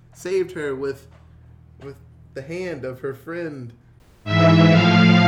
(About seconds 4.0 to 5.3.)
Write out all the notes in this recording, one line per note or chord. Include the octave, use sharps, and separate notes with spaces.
G#2 E3 E5
A2 F3 F5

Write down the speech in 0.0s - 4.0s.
saved her with with the hand of her friend,